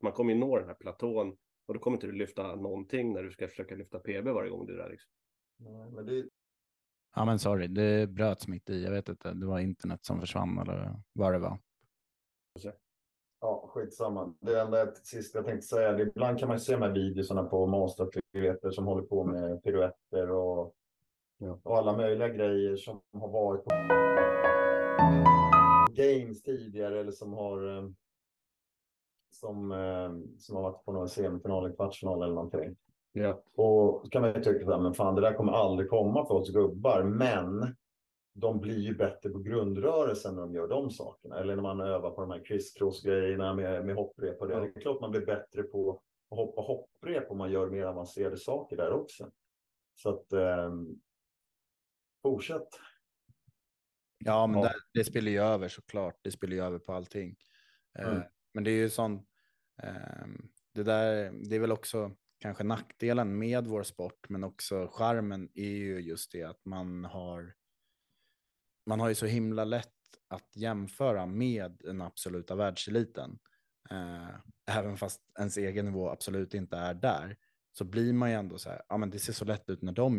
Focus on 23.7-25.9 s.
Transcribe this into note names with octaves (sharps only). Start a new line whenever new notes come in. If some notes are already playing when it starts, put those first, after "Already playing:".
Already playing: F#2 E3 D#5
B4
C#5
C#5
E2 C#3 E3 A5
B5
D#6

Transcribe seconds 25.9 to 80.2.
games tidigare eller som har eh, som, eh, som har varit på någon semifinal, eller kvartsfinal eller någonting. Ja. Och så kan man tycka att men fan, det där kommer aldrig komma för oss gubbar, men de blir ju bättre på grundrörelsen när de gör de sakerna. Eller när man övar på de här crisscross-grejerna med, med hopprep. Och det. Ja. det är klart man blir bättre på att hoppa hopprep om man gör mer avancerade saker där också. Så att eh, fortsätt. Ja, men ja. Det, det spelar ju över såklart. Det spelar ju över på allting. Eh, mm. men det är ju sån. Eh, det där, det är väl också kanske nackdelen med vår sport, men också charmen är ju just det att man har man har ju så himla lätt att jämföra med den absoluta världseliten. Eh, även fast ens egen nivå absolut inte är där så blir man ju ändå så här, ja men det ser så lätt ut när de